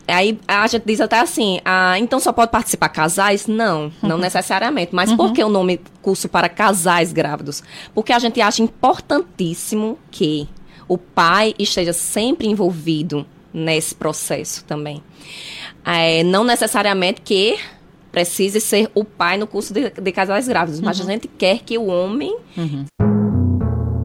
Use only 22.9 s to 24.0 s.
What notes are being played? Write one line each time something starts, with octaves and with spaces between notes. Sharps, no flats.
A2 E3 G#3
F#2 B2
E2 A#2 A3